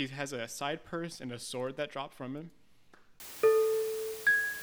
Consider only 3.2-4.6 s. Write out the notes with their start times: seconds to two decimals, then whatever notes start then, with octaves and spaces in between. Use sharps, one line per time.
3.43 A4
4.27 G#6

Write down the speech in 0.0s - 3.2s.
He has a side purse and a sword that dropped from him.